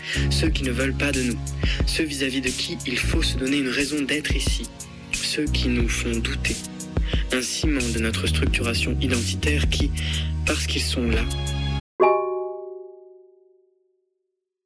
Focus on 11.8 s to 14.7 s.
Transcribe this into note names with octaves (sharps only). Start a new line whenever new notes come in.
F#4 G4 D#5 G#5